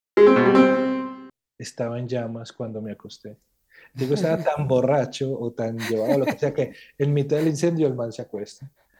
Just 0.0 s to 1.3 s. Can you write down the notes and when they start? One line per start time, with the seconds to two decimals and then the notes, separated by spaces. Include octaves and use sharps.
0.17 G#3
0.27 C4
0.36 B2
0.45 G3
0.55 C4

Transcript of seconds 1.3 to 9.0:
estaba en llamas cuando me acosté. Digo, estaba tan borracho o tan llevado lo que sea que en mitad del incendio el man se acuesta.